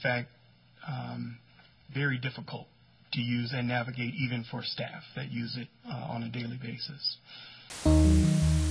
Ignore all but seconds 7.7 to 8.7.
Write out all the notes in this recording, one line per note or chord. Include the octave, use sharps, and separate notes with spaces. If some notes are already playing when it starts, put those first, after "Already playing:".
D#2 D#4
F#3
D#3
D#2